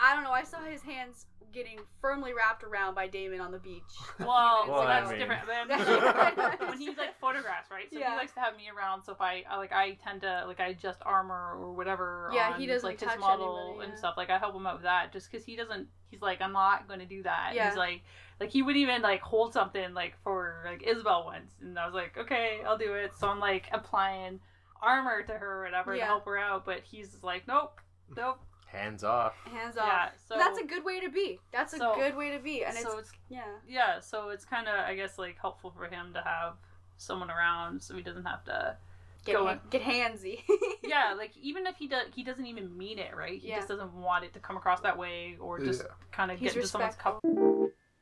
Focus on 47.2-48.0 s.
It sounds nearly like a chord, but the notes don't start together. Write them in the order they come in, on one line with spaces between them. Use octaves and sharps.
E4 D4 A3 G4 A#4